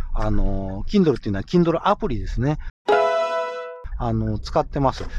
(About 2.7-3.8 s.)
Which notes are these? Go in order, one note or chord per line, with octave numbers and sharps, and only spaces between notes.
G#4 B4 E5 F5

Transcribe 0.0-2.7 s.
あの Kindle っていうのは Kindle アプリですね。